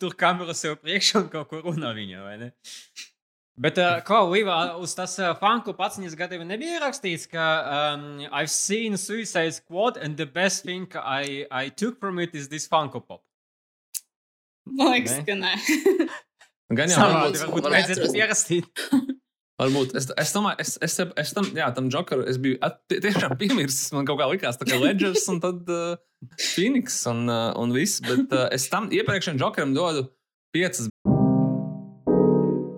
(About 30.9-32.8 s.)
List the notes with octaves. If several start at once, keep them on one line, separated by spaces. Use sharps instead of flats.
C3 D#3 G3
D3 F#3 B3 D#4 G#4